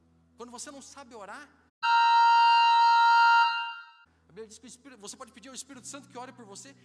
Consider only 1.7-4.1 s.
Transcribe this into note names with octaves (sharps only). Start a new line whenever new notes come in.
A#5 E6 F6 G6